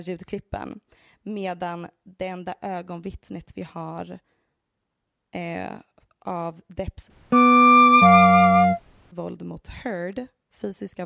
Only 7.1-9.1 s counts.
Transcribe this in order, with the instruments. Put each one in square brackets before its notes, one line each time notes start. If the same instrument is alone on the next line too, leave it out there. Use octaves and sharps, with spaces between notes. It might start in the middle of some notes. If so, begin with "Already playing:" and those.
[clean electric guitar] B3 [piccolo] D6
[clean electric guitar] F#2 [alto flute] F5